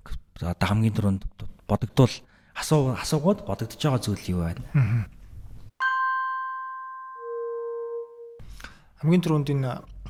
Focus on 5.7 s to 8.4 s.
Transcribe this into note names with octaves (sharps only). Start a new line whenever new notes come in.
C6 G6
A#4